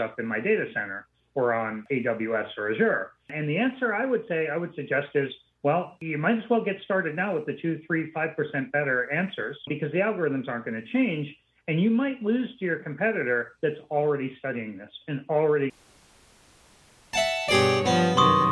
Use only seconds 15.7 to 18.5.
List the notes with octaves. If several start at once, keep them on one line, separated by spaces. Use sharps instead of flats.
E5 F#5 A5
G2 B2 G4 G#4 C#5 D5
F3 B3
F#2 C3 D#3 C6 C#6 D#6